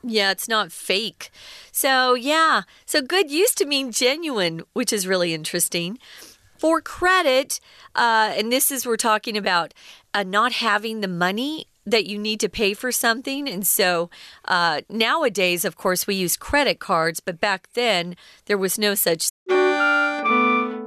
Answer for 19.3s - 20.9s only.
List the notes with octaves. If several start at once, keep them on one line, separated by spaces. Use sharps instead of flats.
D4 F#4 G5
F6
A3 B3 D6